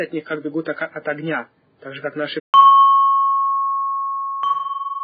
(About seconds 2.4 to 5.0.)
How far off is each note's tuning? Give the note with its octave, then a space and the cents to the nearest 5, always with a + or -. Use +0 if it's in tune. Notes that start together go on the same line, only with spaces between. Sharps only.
C#6 -20
C#6 +10